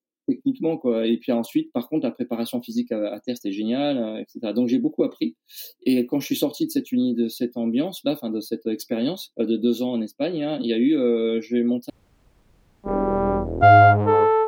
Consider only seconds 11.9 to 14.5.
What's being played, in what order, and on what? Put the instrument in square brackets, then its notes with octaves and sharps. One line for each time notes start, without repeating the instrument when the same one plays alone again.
[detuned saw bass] E1 [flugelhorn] G3
[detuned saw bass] G#2 [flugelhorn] F5
[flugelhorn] A4